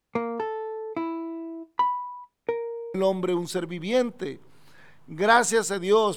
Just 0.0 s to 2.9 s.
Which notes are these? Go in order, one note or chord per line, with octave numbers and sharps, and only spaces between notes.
A#3
A4
E4
B5
A#4